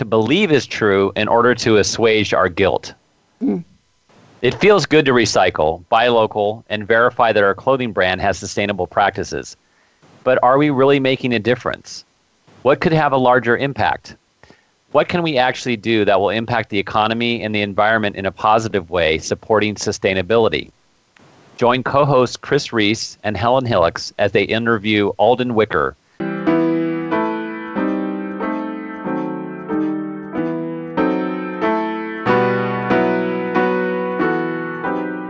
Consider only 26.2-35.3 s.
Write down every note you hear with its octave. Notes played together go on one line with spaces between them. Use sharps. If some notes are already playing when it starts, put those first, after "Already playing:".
Already playing: E3 G3 C4
E3 B3 E4
A3 E4 B4
G3 C4 D#4
A3 C4 D#4 A4
D#3 F#3 A3 C4
D#3 G3 D#4 A4
E3 B3 E4
F#3 C4 D#4 A4
A3 E4 A4
B2 G3 B3 F#4 B4
F#3 B3 E4 B4
F#3 B3 F#4 B4
E3 B3 F#4 A4
F#3 C4 D#4 G4 B4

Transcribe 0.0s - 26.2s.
believe is true in order to assuage our guilt? Hmm. It feels good to recycle, buy local, and verify that our clothing brand has sustainable practices but are we really making a difference? What could have a larger impact? What can we actually do that will impact the economy and the environment in a positive way, supporting sustainability? Join co hosts Chris Reese and Helen Hillocks as they interview Alden Wicker,